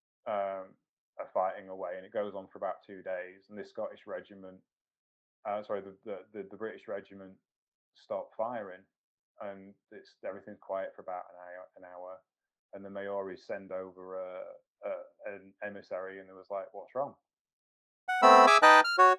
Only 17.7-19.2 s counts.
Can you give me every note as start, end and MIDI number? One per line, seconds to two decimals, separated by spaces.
18.09 18.21 78
18.22 18.46 57
18.22 18.46 59
18.22 18.46 60
18.22 18.46 83
18.22 18.46 88
18.47 18.57 68
18.47 18.57 76
18.47 18.57 80
18.47 18.57 86
18.47 18.57 88
18.62 18.80 63
18.62 18.80 71
18.62 18.80 75
18.62 18.80 79
18.62 18.80 81
18.62 18.80 90
18.84 18.96 89
18.98 19.13 66
18.98 19.13 73